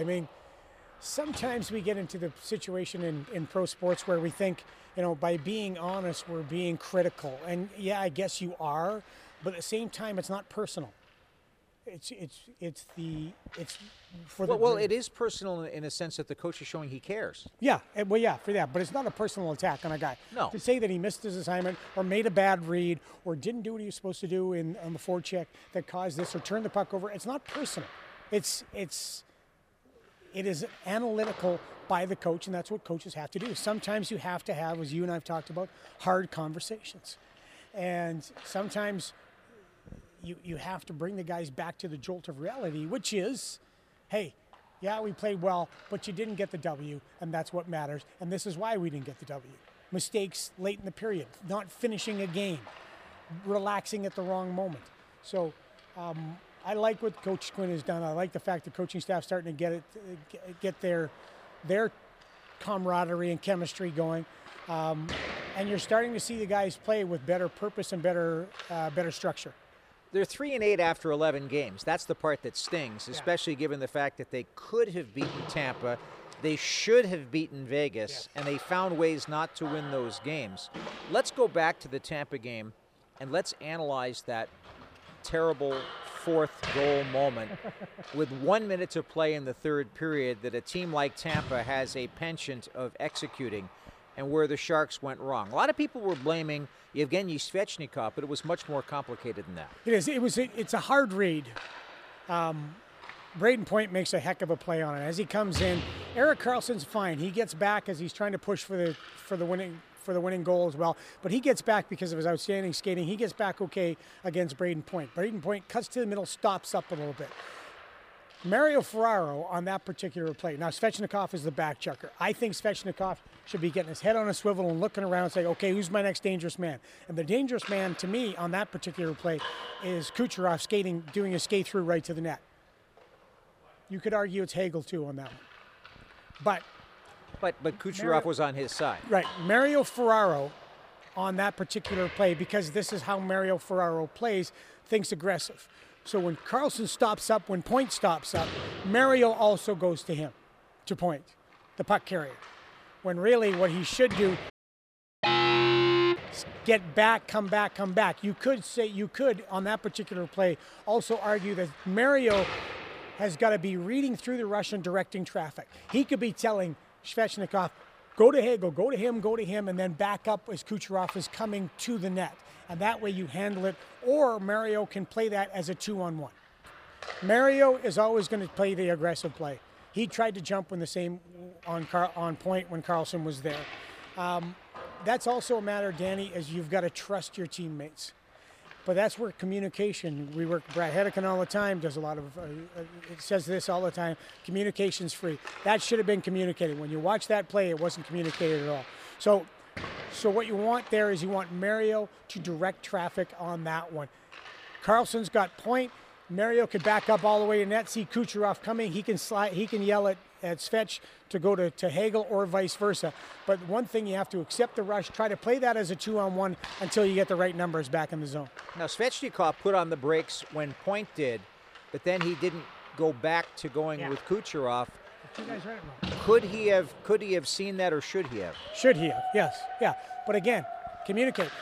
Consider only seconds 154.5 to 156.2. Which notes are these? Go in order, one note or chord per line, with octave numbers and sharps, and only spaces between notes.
F4 G#5